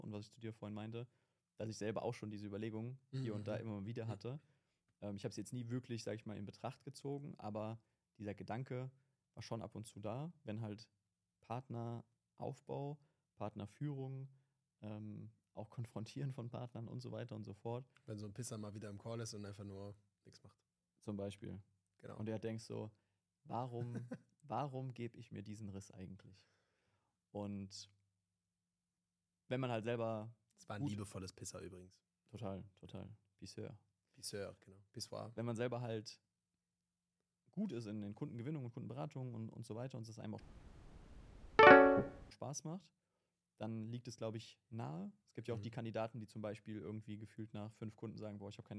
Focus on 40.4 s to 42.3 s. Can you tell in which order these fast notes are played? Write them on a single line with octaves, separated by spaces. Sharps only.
A4 D5 F#4 C#4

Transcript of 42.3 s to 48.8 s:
Spaß macht, dann liegt es, glaube ich, nahe. Es gibt ja auch Mhm. die Kandidaten, die zum Beispiel irgendwie gefühlt nach fünf Kunden sagen, boah, ich habe kein